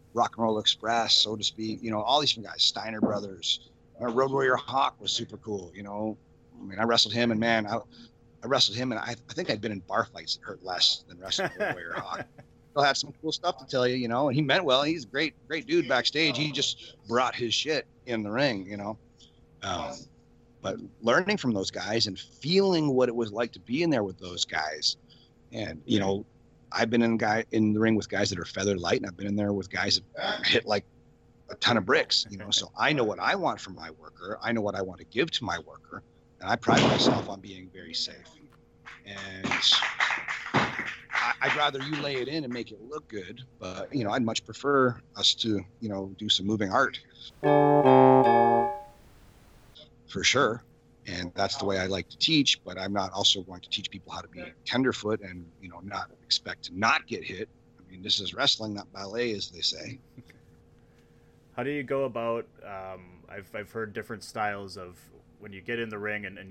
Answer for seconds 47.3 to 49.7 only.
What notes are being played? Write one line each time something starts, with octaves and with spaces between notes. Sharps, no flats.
D3 G4 D5 G#5
C3 G4 D5 G#5
A#2 G4 D5 G#5